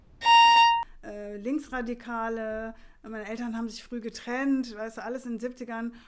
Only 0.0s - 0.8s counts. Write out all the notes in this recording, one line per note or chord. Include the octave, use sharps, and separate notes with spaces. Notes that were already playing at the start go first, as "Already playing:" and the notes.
A#5